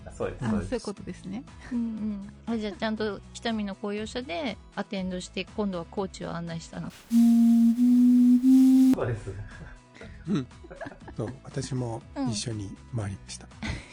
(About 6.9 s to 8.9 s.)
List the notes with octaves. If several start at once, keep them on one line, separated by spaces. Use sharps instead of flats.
A#3
B3
C4